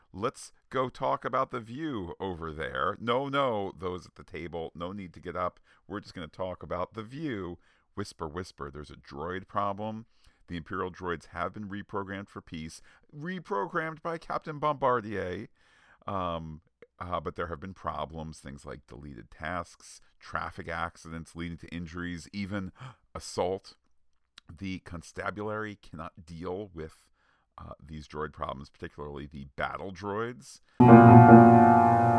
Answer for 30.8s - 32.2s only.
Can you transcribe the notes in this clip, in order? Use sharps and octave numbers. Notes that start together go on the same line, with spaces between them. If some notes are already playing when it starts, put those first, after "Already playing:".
Already playing: B2 F3
A#2
B2
A#2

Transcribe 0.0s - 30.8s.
Let's go talk about the view over there. No, no, those at the table, no need to get up. We're just going to talk about the view. Whisper, whisper, there's a droid problem. The Imperial droids have been reprogrammed for peace, reprogrammed by Captain Bombardier. Um, uh, but there have been problems, things like deleted tasks, traffic accidents leading to injuries, even assault. The constabulary cannot deal with uh, these droid problems, particularly the battle droids.